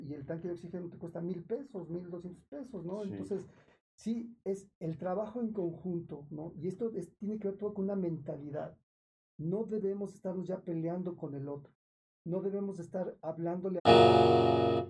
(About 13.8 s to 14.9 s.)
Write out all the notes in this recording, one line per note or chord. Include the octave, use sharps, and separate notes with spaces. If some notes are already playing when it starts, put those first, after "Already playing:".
F#2 A#2 C#3 F#3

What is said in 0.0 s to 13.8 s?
y el tanque de oxígeno te cuesta mil pesos, mil doscientos pesos, ¿no? Entonces, sí, es el trabajo en conjunto, ¿no? Y esto es, tiene que ver todo con una mentalidad. No debemos estarnos ya peleando con el otro. No debemos estar hablándole